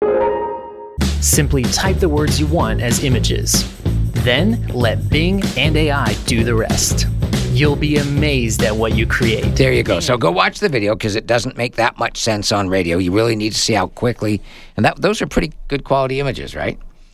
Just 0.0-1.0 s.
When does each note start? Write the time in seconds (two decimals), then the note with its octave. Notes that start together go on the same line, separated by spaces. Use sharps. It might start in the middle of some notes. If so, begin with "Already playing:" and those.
0.02 G#4
0.08 C5
0.14 G#4
0.21 A#5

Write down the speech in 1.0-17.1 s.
Simply type the words you want as images. Then let Bing and AI do the rest. You'll be amazed at what you create. There you go. So go watch the video because it doesn't make that much sense on radio. You really need to see how quickly, and that those are pretty good quality images, right?